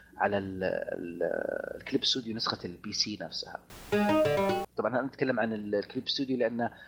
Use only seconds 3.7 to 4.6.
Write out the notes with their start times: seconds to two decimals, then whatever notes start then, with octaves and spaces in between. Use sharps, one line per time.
3.92 G#3
4.09 D#4
4.25 D3
4.37 G3
4.49 F#4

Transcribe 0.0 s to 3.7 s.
على ال- ال- ال Clip Studio نسخة ال PC نفسها.